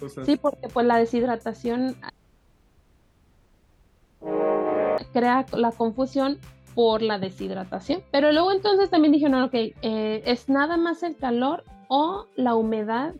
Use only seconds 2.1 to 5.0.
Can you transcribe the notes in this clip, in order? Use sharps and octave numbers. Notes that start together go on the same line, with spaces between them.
D#3 F#3 G#3
D#2 G#2 F#3 D4 A4 D#5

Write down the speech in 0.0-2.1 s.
Sí, porque pues la deshidratación